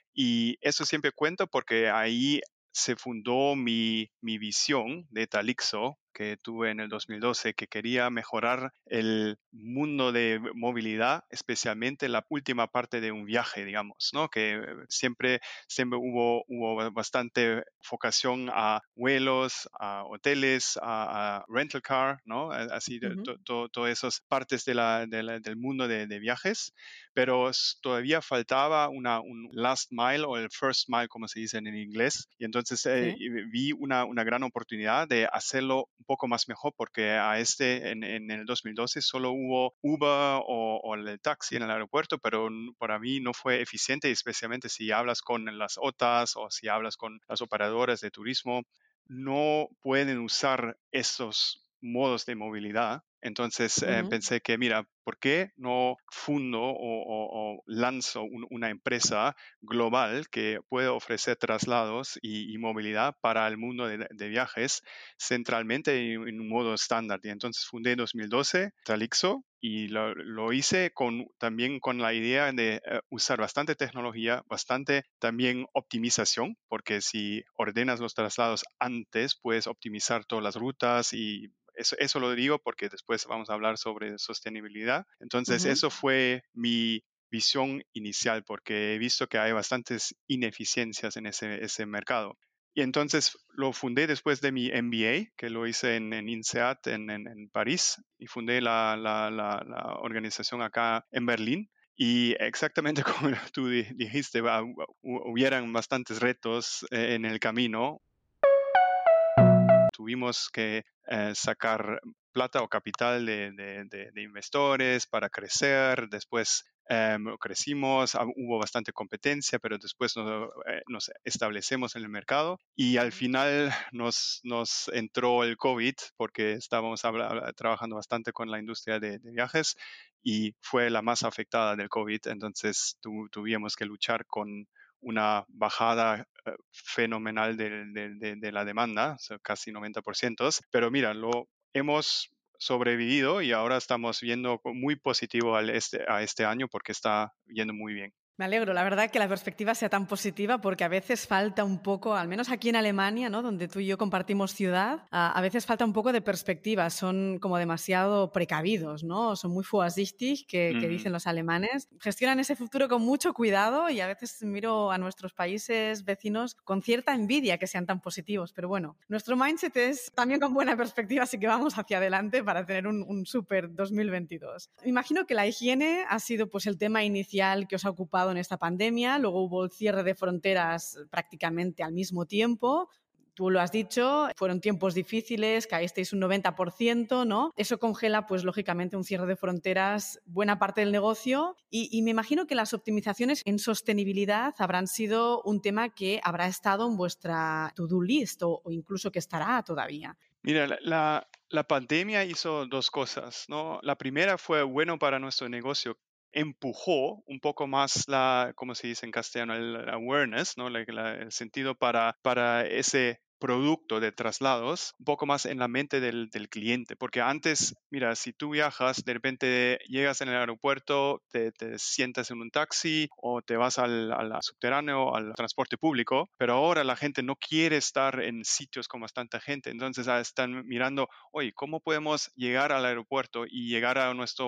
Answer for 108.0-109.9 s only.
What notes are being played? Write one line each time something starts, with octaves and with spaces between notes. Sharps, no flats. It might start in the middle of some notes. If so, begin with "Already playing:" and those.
C#5
F#5
E5
B2 F#3 E5
E5